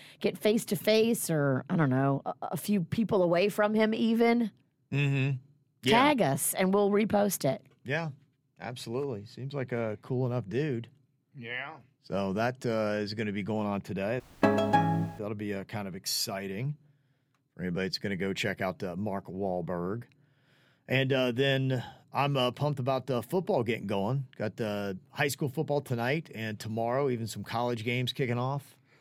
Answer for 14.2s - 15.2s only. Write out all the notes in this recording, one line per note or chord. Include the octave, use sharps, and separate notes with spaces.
G#2 G#3 C#4 E5
E5
G#2 E3 C#4 G#5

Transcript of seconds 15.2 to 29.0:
That'll be uh, kind of exciting for anybody that's going to go check out uh, Mark Wahlberg. And uh, then I'm uh, pumped about the football getting going. Got the high school football tonight and tomorrow, even some college games kicking off.